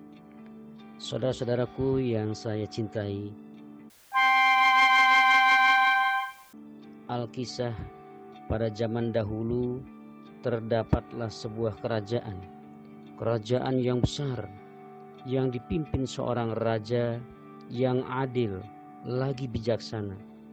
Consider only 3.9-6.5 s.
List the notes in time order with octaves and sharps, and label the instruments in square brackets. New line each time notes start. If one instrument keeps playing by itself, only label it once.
[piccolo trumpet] G5 [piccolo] C6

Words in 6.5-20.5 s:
Alkisah pada zaman dahulu terdapatlah sebuah kerajaan, kerajaan yang besar yang dipimpin seorang raja yang adil, lagi bijaksana,